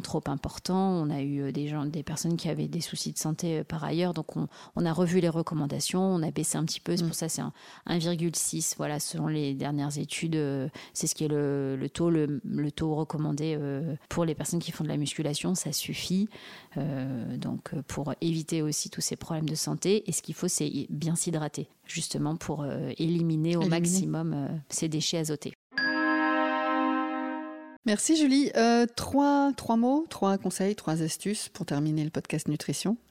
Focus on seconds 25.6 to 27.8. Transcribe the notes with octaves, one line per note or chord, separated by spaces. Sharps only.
C4 D#4 G#6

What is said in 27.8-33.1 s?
Merci Julie. Euh, trois, trois mots, trois conseils, trois astuces pour terminer le podcast nutrition.